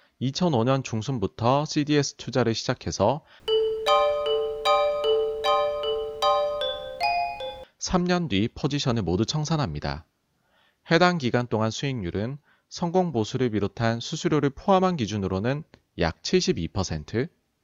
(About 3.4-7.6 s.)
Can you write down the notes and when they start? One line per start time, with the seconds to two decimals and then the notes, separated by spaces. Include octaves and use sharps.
3.48 A4
3.86 D5 G5 C6 D#6
4.26 A4
4.65 D5 G5 C6 D#6
5.04 A4
5.44 D5 G5 C6 D#6
5.83 A4
6.22 D5 G5 C6 D#6
6.61 C5
7.01 F5 G#5
7.40 C5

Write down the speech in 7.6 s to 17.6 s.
3년 뒤 포지션을 모두 청산합니다. 해당 기간 동안 수익률은 성공 보수를 비롯한 수수료를 포함한 기준으로는 약 72%,